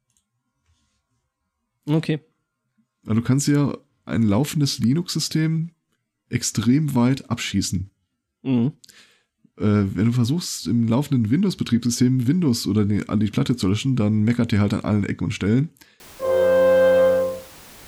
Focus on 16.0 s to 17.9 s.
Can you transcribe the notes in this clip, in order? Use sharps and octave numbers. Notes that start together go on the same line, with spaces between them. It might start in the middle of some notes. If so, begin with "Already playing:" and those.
F#2 C5